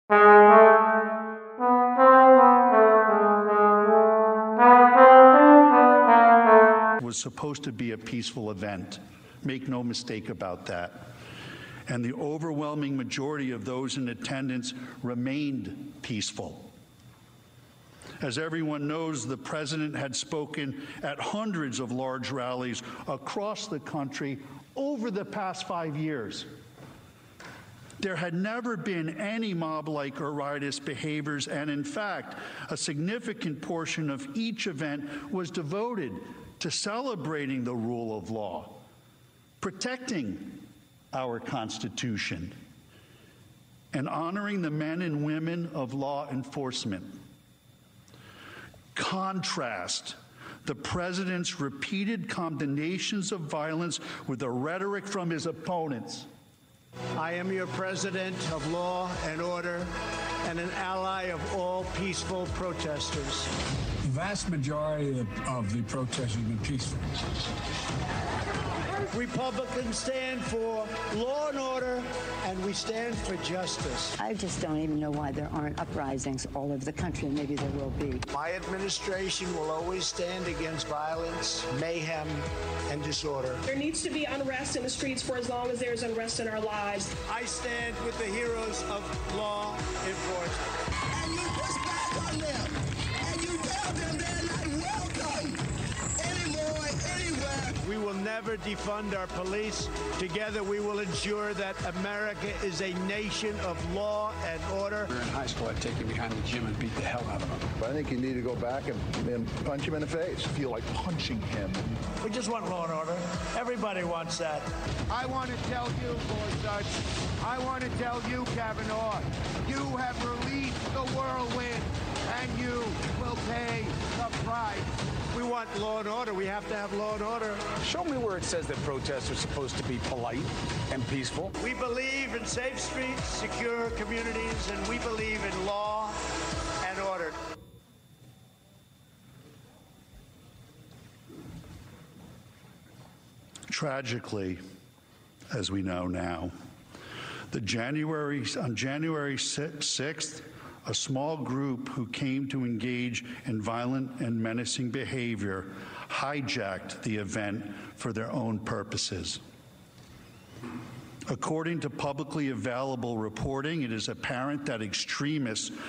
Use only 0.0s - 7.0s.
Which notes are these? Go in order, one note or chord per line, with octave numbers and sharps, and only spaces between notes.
G#3
A3
B3
C4
B3
A3
G#3
G#3
A3
B3
C4
D4
B3
A#3
A3